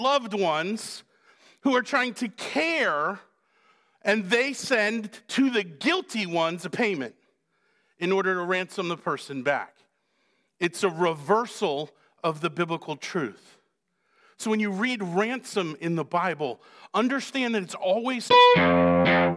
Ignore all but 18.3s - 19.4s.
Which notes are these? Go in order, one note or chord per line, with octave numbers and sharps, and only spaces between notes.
B4
F2
F2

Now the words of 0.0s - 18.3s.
loved ones who are trying to care, and they send to the guilty ones a payment in order to ransom the person back. It's a reversal of the biblical truth. So when you read ransom in the Bible, understand that it's always